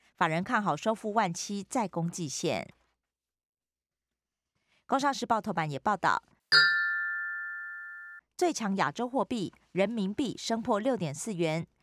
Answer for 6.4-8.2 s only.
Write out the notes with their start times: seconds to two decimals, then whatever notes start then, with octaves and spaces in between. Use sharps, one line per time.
6.52 F6 G6 A6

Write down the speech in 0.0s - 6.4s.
法人看好收复万七再攻季线。工商时报头版也报道，